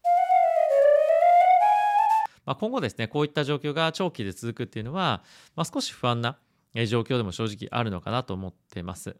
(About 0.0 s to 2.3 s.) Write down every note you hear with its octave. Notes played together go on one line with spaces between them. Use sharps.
F5
F#5
F5
E5
D#5
C#5
D5
D#5
E5
F5
F#5
G#5
A5
A5